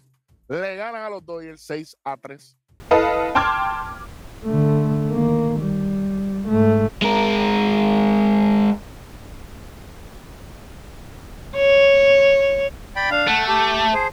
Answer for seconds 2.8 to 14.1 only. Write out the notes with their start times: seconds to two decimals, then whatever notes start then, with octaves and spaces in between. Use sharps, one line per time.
2.91 E4 A4 B4 D#5 F5 A5
3.35 G5 A5 C6 D6 F6 G#6
4.44 D3 A3
5.09 D#3 A#3
5.60 G3
6.47 G#2 A3
7.02 G#3 A#4
11.57 C#5
12.96 D5 G5 B5
13.11 D4 F5
13.28 A3 F#5 A5
13.48 G4 A5
13.93 G#4 C5